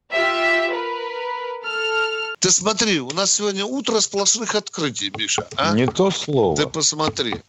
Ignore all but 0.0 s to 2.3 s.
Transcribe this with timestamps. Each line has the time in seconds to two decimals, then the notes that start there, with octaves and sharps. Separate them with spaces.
0.12 F4 G4 E5
0.72 A#4 B4
1.63 A4 F6